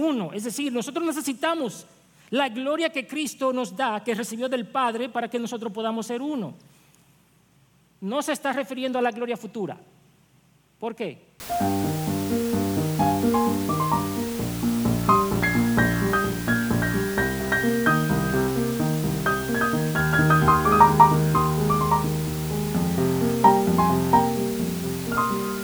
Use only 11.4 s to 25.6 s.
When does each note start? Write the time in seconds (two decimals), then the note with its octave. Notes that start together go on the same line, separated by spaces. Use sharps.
11.50 F5
11.60 G2 G5
11.84 D#3
12.07 G2
12.30 A#3
12.53 G2
12.77 D#3
12.99 G2 F5 G#5
13.23 A#3
13.34 G#5 C6
13.47 G2
13.69 D#3 D6
13.80 C6
13.92 G2 A#5 D6
14.16 A#3
14.39 A#1
14.63 A#2
14.85 A#1
15.08 G3 C6 D#6
15.31 A#1
15.43 G#6 C7
15.55 A#2
15.77 A#1 G6 A#6
16.01 G3
16.13 D#6 G6
16.24 A#1
16.47 A#2 F6 G#6
16.71 A#1
16.82 G6 A#6
16.94 G3
17.17 C2 G6 A#6
17.40 C3
17.52 G6 A#6
17.63 A#3
17.86 D#3 D#6 G6
18.09 C2
18.33 C3
18.56 A#3
18.80 D#3
19.03 C2
19.26 C3 D#6 G6
19.49 A#3
19.55 G#6
19.61 D#6 G6
19.73 D#3
19.95 D#2 F6 G#6
20.13 F6 G#6
20.19 D#3
20.30 D#6 G6
20.42 D#2
20.48 C6 D#6
20.65 G#3 D6
20.72 D#6
20.80 A#5 D6
20.89 D#2
21.00 A#5 D6
21.11 D#3
21.34 D#2 C6 D#6
21.58 G#3
21.70 D6
21.81 D#2 C6
21.91 A#5 D6
22.04 D#3
22.27 D#2
22.51 G#3
22.75 F2
22.98 C3
23.21 A#3
23.44 G3 G5 A#5
23.67 F2
23.78 G#5 C6
23.90 C3
24.13 A#3 G5 A#5
24.37 G3
24.59 F2
24.83 C3
25.07 A#3
25.12 F6
25.17 C6 D#6
25.30 G3